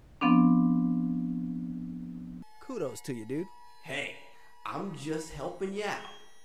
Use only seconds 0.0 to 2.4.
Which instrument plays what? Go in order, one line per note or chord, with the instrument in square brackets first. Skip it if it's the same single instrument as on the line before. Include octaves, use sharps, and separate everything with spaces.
[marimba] F3 B3 C4 D4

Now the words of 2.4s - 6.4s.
Kudos to you, dude. Hey, I'm just helping you out.